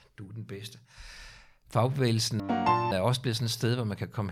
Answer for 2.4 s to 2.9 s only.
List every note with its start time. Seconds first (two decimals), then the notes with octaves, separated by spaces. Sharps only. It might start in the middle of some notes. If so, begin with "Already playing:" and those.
Already playing: G2
2.49 F#3 A#3 F#4
2.66 A#2 A5 C6